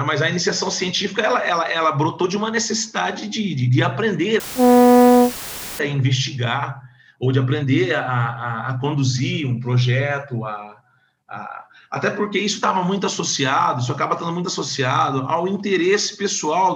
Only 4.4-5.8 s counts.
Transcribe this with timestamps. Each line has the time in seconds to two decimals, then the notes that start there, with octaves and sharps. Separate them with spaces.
4.58 B3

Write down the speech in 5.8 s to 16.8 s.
a investigar ou de aprender a, a, a conduzir um projeto, a, a até porque isso estava muito associado, isso acaba estando muito associado ao interesse pessoal